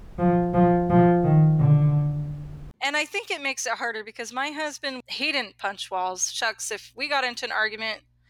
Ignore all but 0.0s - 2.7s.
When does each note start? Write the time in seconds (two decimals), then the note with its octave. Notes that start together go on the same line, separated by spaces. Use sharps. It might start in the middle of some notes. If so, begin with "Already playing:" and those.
0.18 F3
0.54 F3
0.89 F3
1.24 D#3
1.59 D3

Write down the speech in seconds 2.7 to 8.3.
And I think it makes it harder because my husband, he didn't punch walls. Shucks, if we got into an argument,